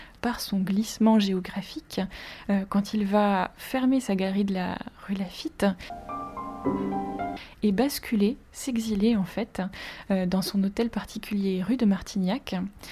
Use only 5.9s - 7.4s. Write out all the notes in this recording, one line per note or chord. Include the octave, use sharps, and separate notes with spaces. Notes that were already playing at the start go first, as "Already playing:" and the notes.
Already playing: F5 G5
D6
C6
D3 G3 C4 B5
G5
F5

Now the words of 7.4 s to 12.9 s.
et basculer, s'exiler en fait euh, dans son hôtel particulier rue de Martignac